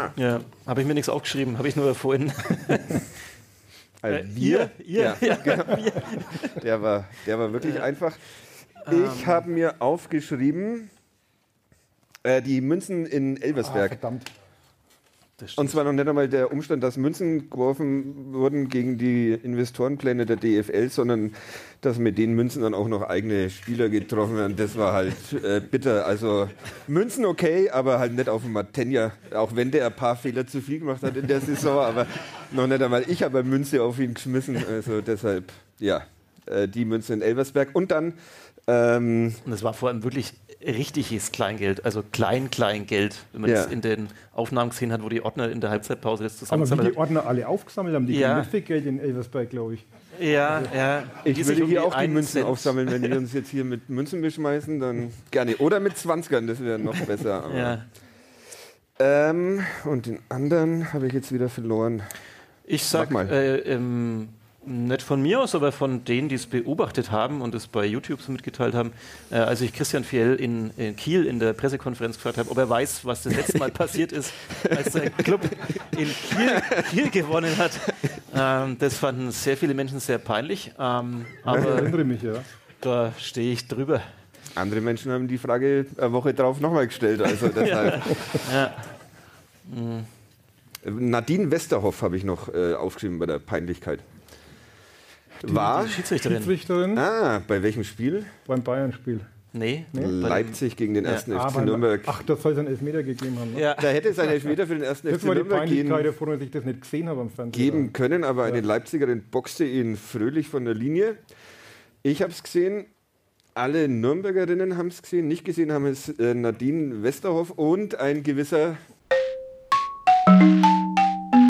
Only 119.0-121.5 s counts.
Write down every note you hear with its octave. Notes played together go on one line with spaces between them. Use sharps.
C5
C#6
F#5
F#3
D#4
A5
G5
B3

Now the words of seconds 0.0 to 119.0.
Ja, habe ich mir nichts aufgeschrieben, habe ich nur vorhin. Äh, Äh, ihr, ihr, Ja, genau. Der war, der war wirklich einfach. Ich habe mir aufgeschrieben, äh, die Münzen in Ah, Elversberg. verdammt. Und zwar noch nicht einmal der Umstand, dass Münzen geworfen wurden gegen die Investorenpläne der DFL, sondern dass mit den Münzen dann auch noch eigene Spieler getroffen werden. Das war halt äh, bitter. Also Münzen okay, aber halt nicht auf dem Matenja. Auch wenn der ein paar Fehler zu viel gemacht hat in der Saison, aber noch nicht einmal ich habe Münze auf ihn geschmissen. Also deshalb, ja, äh, die Münze in Elversberg. Und dann ähm, Und das war vor allem wirklich richtiges Kleingeld, also Klein-Kleingeld, wenn man Ja. das in den Aufnahmen gesehen hat, wo die Ordner in der Halbzeitpause das zusammengesammelt die Ordner alle aufgesammelt haben, die Ja. viel Geld in Elversberg, glaube ich. Ja, ja. ich die würde um hier auch die Münzen Cent- aufsammeln. Wenn die uns jetzt hier mit Münzen beschmeißen, dann gerne. Oder mit 20ern, das wäre noch besser. aber- Ja. Ähm, und den anderen habe ich jetzt wieder verloren. Ich sag Sag mal. Äh, ähm, nicht von mir aus, aber von denen, die es beobachtet haben und es bei YouTube so mitgeteilt haben, äh, als ich Christian Fiel in, in Kiel in der Pressekonferenz gefragt habe, ob er weiß, was das letzte Mal passiert ist, als der Club in Kiel, Kiel gewonnen hat. Ähm, das fanden sehr viele Menschen sehr peinlich, ähm, Ich aber erinnere mich, ja. da stehe ich drüber. Andere Menschen haben die Frage eine Woche drauf nochmal gestellt. Also deshalb. Ja. Nadine Westerhoff habe ich noch äh, aufgeschrieben bei der Peinlichkeit. War Die Schiedsrichterin. Schiedsrichterin ah, bei welchem Spiel? beim Bayern-Spiel. Nee. dem- Leipzig gegen den Ja. ersten Ah, FC Nürnberg. Ach, das soll es einen Elfmeter gegeben haben. Ne? Ja. Da hätte es einen Elfmeter für den ersten Das FC die Nürnberg gehen, davor, dass ich das nicht gesehen habe am Fernsehen. geben können, aber eine Leipzigerin boxte ihn fröhlich von der Linie. Ich habe es gesehen, alle Nürnbergerinnen haben es gesehen, nicht gesehen haben es äh, Nadine Westerhoff und ein gewisser